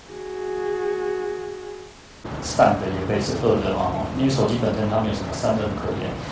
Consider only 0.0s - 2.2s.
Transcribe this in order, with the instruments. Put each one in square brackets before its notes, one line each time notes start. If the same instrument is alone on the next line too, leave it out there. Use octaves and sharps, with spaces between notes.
[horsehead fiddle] F#4 G#4